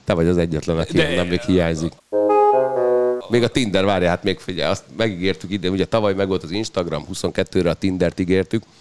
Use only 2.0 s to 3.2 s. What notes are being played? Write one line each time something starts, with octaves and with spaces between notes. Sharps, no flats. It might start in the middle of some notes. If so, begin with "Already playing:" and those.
G#2
G#4
C3
B2